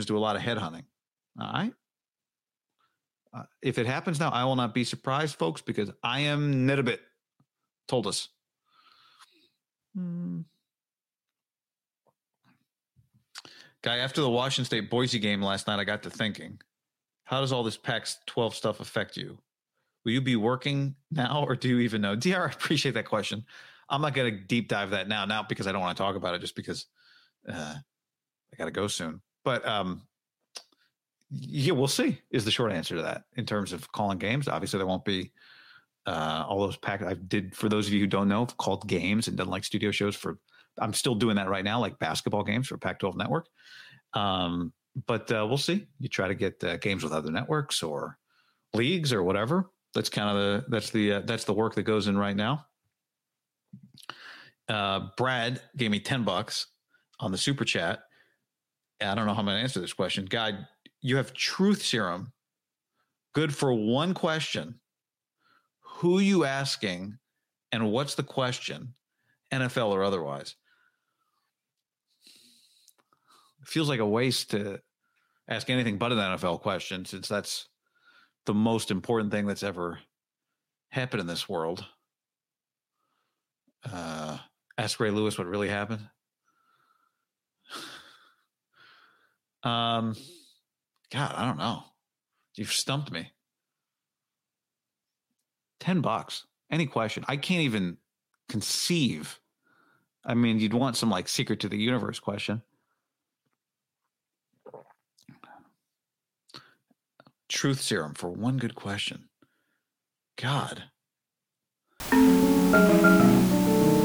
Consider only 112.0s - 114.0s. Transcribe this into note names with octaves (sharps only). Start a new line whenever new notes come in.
A3 C4
F#3
C#4
F#3
F#3 G#3
F3 E4
F#3 C#4
B2 G3
F#3
D4
A3
D#3